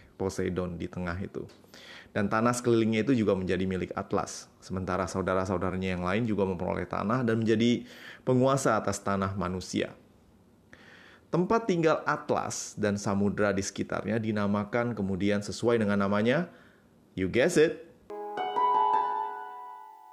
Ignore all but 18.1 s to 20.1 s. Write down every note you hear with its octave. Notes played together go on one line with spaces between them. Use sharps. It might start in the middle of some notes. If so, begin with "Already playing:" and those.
Already playing: G#3 E4
F#5
B5
A5
A5